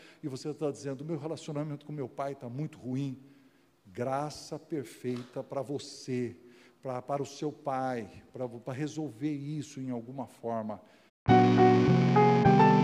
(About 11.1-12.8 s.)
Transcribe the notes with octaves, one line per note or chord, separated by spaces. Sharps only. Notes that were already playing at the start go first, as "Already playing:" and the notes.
A#2 F#3 B3 D4 F#4 F#5
F#4 F#5
C3 F3 A#3
G#4 G#5
C3 D#3 G3 B3 G4 G5
A4 A5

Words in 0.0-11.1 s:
e você está dizendo: meu relacionamento com meu pai está muito ruim. Graça perfeita para você pra, para o seu pai, para resolver isso em alguma forma.